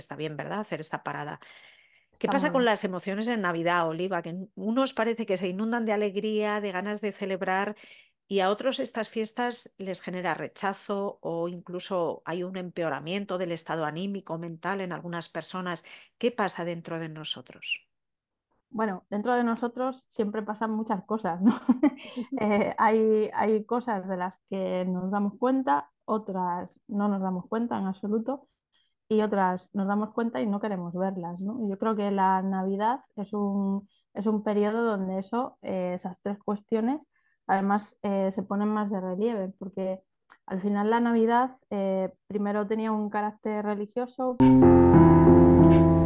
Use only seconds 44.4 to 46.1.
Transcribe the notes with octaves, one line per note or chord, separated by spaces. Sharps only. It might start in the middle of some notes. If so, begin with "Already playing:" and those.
Already playing: C3
F2
E3
F2
E3